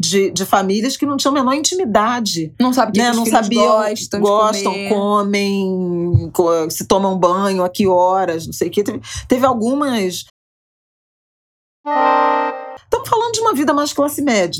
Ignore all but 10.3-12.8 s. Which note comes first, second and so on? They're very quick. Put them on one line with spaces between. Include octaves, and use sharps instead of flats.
D4 D#5 C4 A#4 C5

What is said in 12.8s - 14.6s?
Estamos falando de uma vida mais classe média.